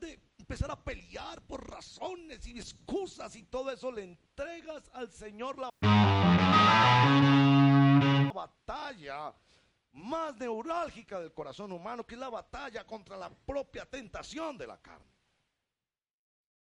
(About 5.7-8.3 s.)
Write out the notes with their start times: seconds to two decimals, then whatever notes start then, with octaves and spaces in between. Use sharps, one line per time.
5.83 G#2
6.03 G2
6.22 F2
6.38 F#2
6.52 G#2
6.68 A2
6.83 B2
7.03 C#3
7.22 C#3
8.01 C#3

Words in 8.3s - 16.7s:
batalla más neurálgica del corazón humano, que es la batalla contra la propia tentación de la carne.